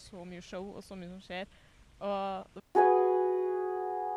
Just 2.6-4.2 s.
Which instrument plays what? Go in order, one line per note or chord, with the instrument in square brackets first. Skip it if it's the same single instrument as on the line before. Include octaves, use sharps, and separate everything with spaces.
[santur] F#4 G#4 B4 G#5